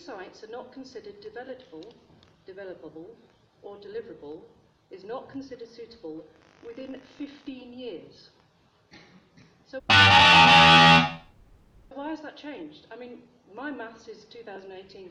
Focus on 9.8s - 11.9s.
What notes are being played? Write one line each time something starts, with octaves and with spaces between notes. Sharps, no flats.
G2
E2
F2
E2
E2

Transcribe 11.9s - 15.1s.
why has that changed? I mean, my maths is 2018,